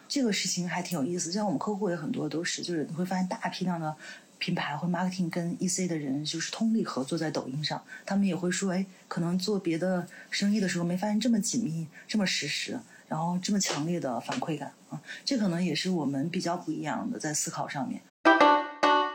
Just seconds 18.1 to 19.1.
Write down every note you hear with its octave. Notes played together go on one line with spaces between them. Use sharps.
E4 G4
D4 F#4
D4 F#4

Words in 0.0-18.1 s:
这个事情还挺有意思，像我们客户也很多都是，就是你会发现大批量的。品牌或 marketing 跟 EC 的人就是通力合作在抖音上，他们也会说，哎，可能做别的生意的时候没发现这么紧密、这么实时，然后这么强烈的反馈感啊，这可能也是我们比较不一样的在思考上面。